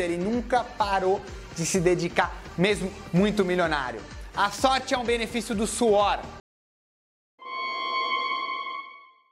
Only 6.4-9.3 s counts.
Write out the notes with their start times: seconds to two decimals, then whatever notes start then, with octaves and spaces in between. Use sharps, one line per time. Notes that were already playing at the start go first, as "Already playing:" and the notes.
7.45 C6 C#6